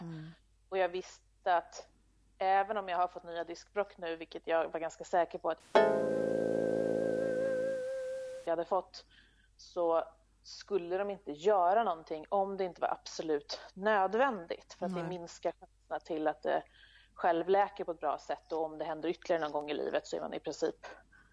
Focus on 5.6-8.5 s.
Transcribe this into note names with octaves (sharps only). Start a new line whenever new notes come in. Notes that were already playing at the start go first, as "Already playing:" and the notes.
A1 G#3 A4 C5 E5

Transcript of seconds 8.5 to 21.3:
jag hade fått, så skulle de inte göra någonting om det inte var absolut nödvändigt för att Nej. det minskar chanserna till att det självläker på ett bra sätt och om det händer ytterligare någon gång i livet så är man i princip